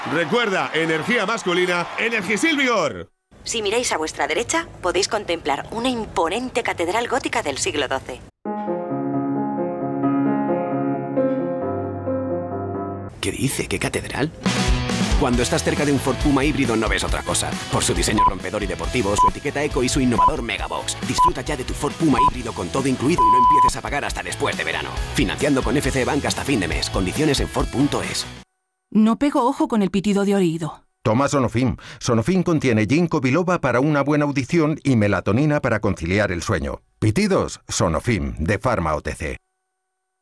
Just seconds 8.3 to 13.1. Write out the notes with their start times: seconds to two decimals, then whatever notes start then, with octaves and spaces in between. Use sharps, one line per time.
8.45 G#3
8.67 F3
8.90 C#3
9.13 C#3
9.36 G#3
9.57 F3
9.81 C#3
10.03 C#3
10.26 G#3
10.48 F3
10.71 C#3
10.94 C#3
11.17 C4
11.39 F3
11.61 G2
11.84 G2
12.06 C4
12.30 F3
12.51 G2
12.74 G2